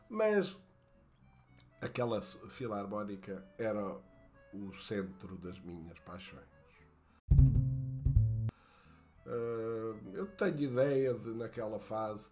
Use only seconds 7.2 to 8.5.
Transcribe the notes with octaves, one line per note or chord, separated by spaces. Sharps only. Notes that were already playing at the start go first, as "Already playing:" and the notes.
D3
C3
A2
C3
C3
A2